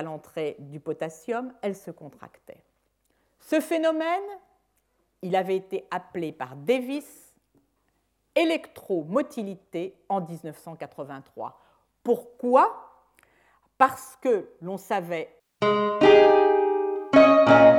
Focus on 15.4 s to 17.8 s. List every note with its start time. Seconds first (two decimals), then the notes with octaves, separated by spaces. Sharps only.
15.62 G#3
16.01 D#4 G4 G#4
17.13 C#4 D#5
17.47 A#2 C#4 D#5